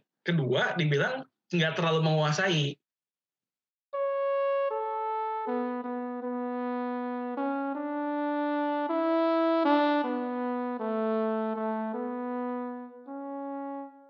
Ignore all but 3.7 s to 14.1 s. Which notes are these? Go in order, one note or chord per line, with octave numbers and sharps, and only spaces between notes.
C#5
A4
B3
B3
B3
C#4
D4
E4
D4
B3
A3
A3
B3
C#4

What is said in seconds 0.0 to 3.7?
kedua dibilang nggak terlalu menguasai